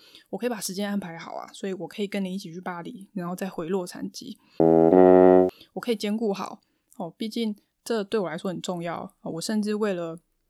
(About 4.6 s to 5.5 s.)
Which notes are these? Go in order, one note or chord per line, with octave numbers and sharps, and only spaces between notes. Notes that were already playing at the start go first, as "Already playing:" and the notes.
Already playing: E2
F#2